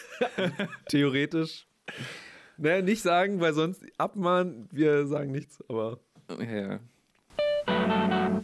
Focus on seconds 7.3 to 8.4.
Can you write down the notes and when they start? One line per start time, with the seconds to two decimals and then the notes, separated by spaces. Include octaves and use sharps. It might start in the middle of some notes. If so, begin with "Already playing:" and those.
7.39 D5
7.68 G2 F#3 A3 B4
7.90 A4
8.11 F#4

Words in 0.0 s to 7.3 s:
Theoretisch. Naja, nicht sagen, weil sonst abmahnen, wir sagen nichts, aber. Ja.